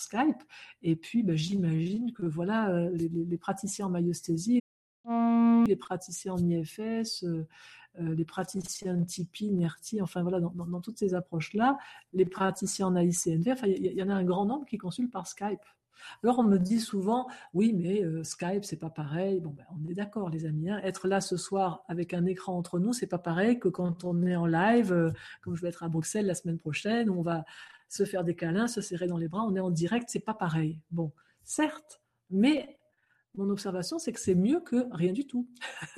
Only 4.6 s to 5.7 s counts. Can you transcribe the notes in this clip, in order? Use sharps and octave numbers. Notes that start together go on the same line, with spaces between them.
A#3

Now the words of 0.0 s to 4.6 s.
Skype. Et puis ben, j'imagine que voilà euh, les, les, praticiens en myosthésie,